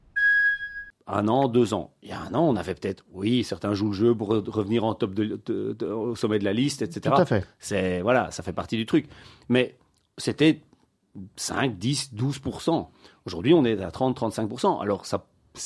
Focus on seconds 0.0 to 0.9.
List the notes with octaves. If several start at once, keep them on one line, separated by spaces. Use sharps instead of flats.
G#6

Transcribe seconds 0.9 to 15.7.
un an, deux ans. Il y a un an, on avait peut-être, oui, certains jouent le jeu pour revenir en top de, au sommet de la liste, etc. Tout à fait. C'est voilà, ça fait partie du truc. Mais c'était 5, 10, 12% Aujourd'hui, on est à 30, 35% Alors ça